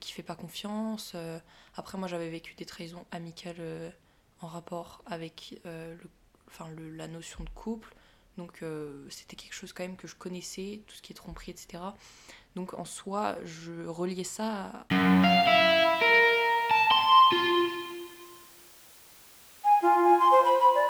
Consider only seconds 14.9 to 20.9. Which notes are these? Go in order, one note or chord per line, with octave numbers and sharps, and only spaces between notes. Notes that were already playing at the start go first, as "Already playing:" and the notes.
F#2
F5
E4
A#4
A5
C6
F4
G#5
F4
G#5
C6
C5
B5
B5
D5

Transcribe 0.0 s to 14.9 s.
qui fait pas confiance. Après, moi, j'avais vécu des trahisons amicales en rapport avec le, la notion de couple. Donc, euh, c'était quelque chose quand même que je connaissais, tout ce qui est tromperie, etc. Donc, en soi, je reliais ça